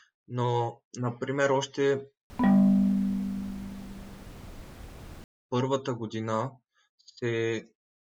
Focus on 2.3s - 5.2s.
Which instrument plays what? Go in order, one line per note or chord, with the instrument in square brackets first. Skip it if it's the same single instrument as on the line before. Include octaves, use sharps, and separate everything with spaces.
[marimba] G3 B3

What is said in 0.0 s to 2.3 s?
но, например, още